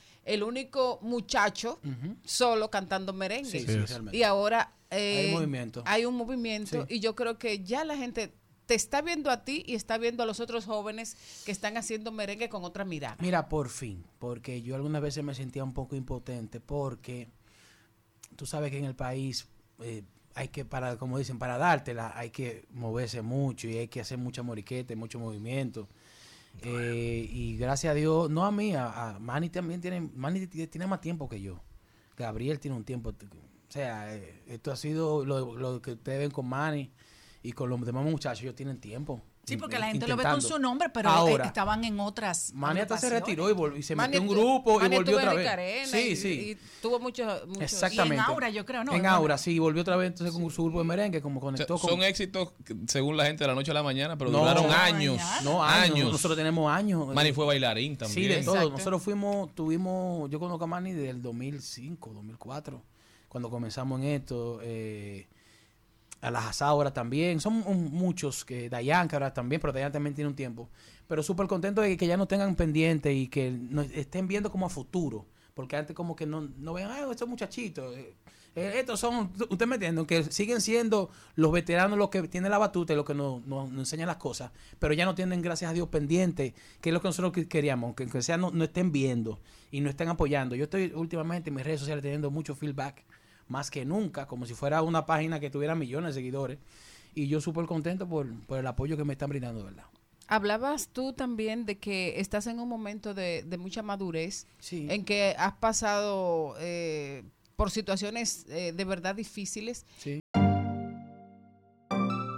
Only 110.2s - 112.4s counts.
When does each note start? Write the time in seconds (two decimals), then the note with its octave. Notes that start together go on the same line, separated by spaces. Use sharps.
110.34 G2 D3 G3 A#3 F5
111.91 A#2 G3 C4 D6
112.10 E6